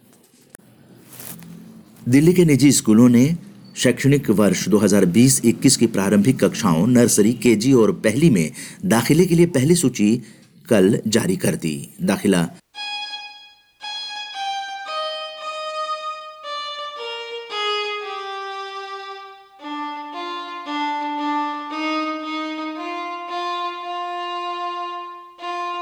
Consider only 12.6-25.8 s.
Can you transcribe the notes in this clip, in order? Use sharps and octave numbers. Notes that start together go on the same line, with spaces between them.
G#5
G#5
G5
D#5
D#5
D5
A#4
G#4
G4
D4
F4
D4
D4
D#4
D#4
F4
F4
F4
F4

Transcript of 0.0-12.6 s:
दिल्ली के निजी स्कूलों ने शैक्षणिक वर्ष 2020-21 की प्रारंभिक कक्षाओं नर्सरी, केजी और पहली में दाखिले के लिए पहली सूची कल जारी कर दी। दाखिला